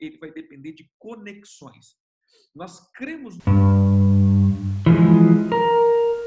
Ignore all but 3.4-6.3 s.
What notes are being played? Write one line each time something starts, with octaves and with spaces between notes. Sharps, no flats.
G2
E3 F3 G3 G#3
A#4